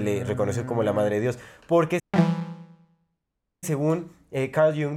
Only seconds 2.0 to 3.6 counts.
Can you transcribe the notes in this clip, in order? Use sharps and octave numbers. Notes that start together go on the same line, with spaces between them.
E3 F3 G3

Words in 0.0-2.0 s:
le reconoció como la Madre de Dios. Porque